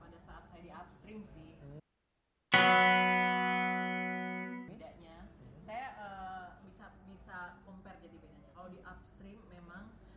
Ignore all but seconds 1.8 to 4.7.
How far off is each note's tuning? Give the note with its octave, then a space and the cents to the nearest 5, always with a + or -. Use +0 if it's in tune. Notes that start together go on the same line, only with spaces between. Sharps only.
F#3 +0 B3 -5